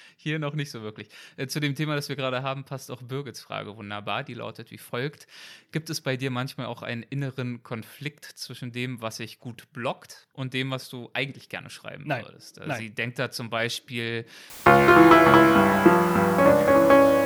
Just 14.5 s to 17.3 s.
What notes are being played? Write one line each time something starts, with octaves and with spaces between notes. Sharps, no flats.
C#2 F4
F4
E3
E4
C#2
E4
G2
F3
G2
C#4
C#2 D4
C#4
E3
C#4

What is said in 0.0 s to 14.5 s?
Hier noch nicht so wirklich. Äh, zu dem Thema, das wir gerade haben, passt auch Birgits Frage wunderbar. Die lautet wie folgt. Gibt es bei dir manchmal auch einen inneren Konflikt zwischen dem, was sich gut blockt und dem, was du eigentlich gerne schreiben Nein. würdest? Also Nein. Sie denkt da zum Beispiel,